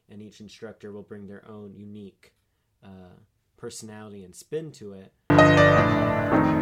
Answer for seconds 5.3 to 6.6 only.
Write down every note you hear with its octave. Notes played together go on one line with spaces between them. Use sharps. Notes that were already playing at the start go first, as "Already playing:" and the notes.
Already playing: G1 G2 D3 F3
D#5
D5
A#1 A2 A3 D4
F2 D#3 A3 C4 D#4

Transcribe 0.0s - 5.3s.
and each instructor will bring their own unique uh, personality and spin to it.